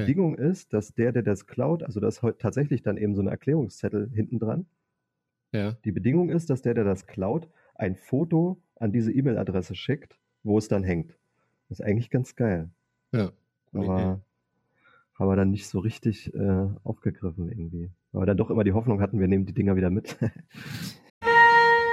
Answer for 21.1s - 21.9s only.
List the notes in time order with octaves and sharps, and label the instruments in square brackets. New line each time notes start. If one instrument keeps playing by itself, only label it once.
[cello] A#4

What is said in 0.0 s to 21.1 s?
Bedingung ist, dass der, der das klaut, also das ist tatsächlich dann eben so eine Erklärungszettel hinten dran. Ja. Die Bedingung ist, dass der, der das klaut, ein Foto an diese E-Mail-Adresse schickt, wo es dann hängt. Das ist eigentlich ganz geil. Ja. Gute Idee. Aber haben wir dann nicht so richtig äh, aufgegriffen irgendwie. Aber dann doch immer die Hoffnung hatten, wir nehmen die Dinger wieder mit.